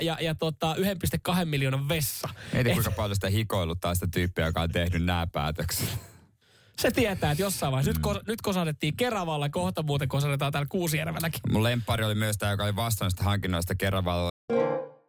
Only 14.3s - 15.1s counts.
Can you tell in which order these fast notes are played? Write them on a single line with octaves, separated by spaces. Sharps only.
A#3 C4 D3 E3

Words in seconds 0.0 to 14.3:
ja, ja tota, 1,2 miljoonan vessa. Mieti Et- kuinka paljon sitä hikoiluttaa sitä tyyppiä, joka on tehnyt nämä päätökset. Se tietää, että jossain vaiheessa. Nyt, ko, nyt kosadettiin Keravalla, kohta muuten kosadetaan täällä Kuusijärvelläkin. Mun lempari oli myös tämä, joka oli vastannut sitä hankinnoista Keravalla,